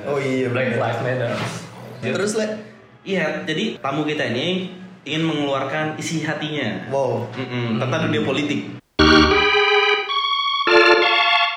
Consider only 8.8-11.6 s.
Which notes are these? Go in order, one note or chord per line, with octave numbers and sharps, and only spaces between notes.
D#2 D#4 G4 C#6 F6 F#6
G#4 G5 B5
C#6
F4 A4 D5 A5 F6
F5 A5 C#6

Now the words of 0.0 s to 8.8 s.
Oh iya. Black. Lives Matter. Terus le. Iya, jadi tamu kita ini ingin mengeluarkan isi hatinya Wow. Mm-mm, tentang dunia politik.